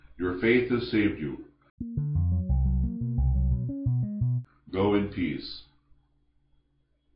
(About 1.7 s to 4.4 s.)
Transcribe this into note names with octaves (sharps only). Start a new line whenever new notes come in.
A#3
D3
F2
F#3
C2
F#3
A#3
B2
C2
F#3
B2
C#4
B2
G#3
B2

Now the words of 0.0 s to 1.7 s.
Your faith has saved you.